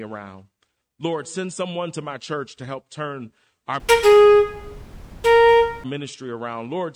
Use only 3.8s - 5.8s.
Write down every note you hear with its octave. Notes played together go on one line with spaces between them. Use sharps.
A#4
G#4
A#4